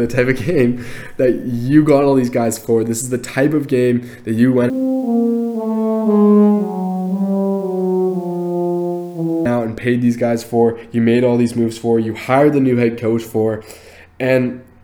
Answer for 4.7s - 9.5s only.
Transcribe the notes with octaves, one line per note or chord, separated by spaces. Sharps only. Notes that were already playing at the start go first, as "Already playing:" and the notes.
Already playing: C4
A#3
A3
G#3
F#3
G3
F#3
F3
E3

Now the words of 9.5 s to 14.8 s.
out and paid these guys for. You made all these moves for. You hired the new head coach for. And